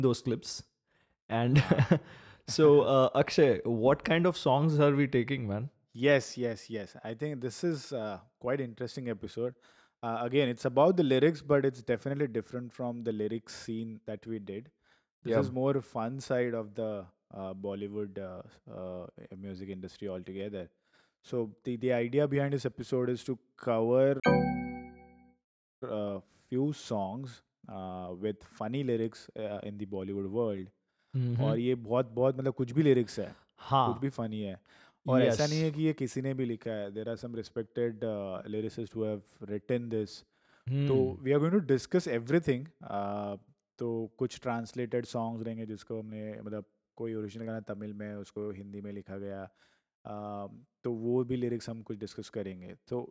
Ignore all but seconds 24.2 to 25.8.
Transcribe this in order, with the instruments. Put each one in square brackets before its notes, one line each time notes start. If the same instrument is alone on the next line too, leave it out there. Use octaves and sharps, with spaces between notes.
[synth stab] D2 F#3 B3 G5 C#7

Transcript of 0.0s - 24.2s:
those clips. And so, uh, Akshay, what kind of songs are we taking, man? Yes, yes, yes. I think this is uh, quite interesting episode Uh, again, it's about the lyrics, but it's definitely different from the lyrics scene that we did. This Yeah. is more fun side of the uh, Bollywood uh, uh, music industry altogether. So the the idea behind this episode is to cover